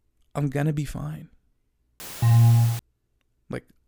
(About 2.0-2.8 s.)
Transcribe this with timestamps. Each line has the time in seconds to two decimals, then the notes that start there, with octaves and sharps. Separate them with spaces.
2.22 A#2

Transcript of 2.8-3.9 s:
Like